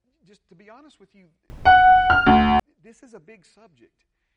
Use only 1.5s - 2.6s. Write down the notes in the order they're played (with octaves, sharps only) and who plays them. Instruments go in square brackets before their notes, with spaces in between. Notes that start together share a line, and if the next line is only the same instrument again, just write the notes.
[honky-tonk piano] F#5
F6
D2